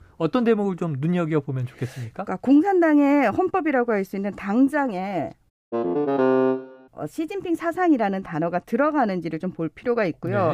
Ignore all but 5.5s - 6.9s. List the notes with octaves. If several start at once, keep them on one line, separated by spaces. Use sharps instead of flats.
A#2
F2
D3
C#3
C3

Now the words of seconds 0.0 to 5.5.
어떤 대목을 좀 눈여겨 보면 좋겠습니까? 그러니까 공산당의 헌법이라고 할 수 있는 당장에 어,